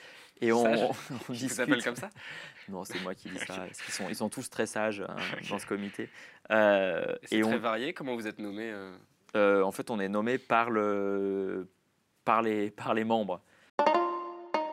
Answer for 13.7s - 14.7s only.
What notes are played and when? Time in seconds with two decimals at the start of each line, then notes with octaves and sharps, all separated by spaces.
13.79 D4
13.86 D#4
13.94 F4
14.54 D#4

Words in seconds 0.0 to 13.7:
Et on, on discute. comme ça Non, c'est moi qui dis ça. Ils sont, ils sont tous très sages hein, dans ce comité. Euh, c'est très varié. Comment vous êtes nommé euh euh, En fait, on est nommé par, le, par, les, par les membres.